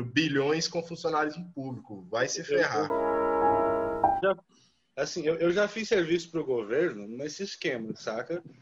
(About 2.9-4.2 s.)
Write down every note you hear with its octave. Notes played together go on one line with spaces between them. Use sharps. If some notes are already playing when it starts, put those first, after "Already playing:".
Already playing: G#3 C#4 E4 A#4 E5 B5
G#5
G5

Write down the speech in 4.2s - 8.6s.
Eu, eu, já, Assim, eu, eu já fiz serviço para o governo nesse esquema, saca?